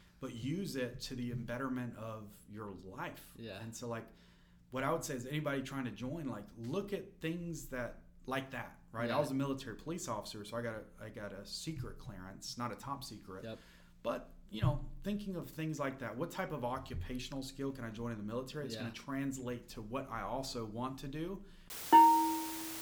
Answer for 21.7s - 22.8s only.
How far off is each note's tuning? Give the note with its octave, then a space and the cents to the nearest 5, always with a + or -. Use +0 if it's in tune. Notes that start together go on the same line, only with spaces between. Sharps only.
E4 -35